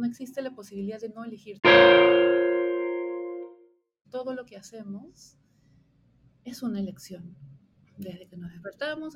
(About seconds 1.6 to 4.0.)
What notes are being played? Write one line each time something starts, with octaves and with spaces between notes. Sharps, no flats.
F4 A#4 C5 C#5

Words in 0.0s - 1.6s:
existe la posibilidad de no elegir.